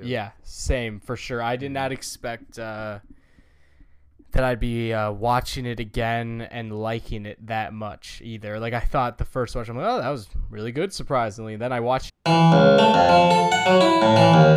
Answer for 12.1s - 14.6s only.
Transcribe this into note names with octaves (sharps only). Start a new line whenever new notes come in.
E3
C#2
A3
F2
F3
A4
F#5
F#3
E4
A2
E3
D#2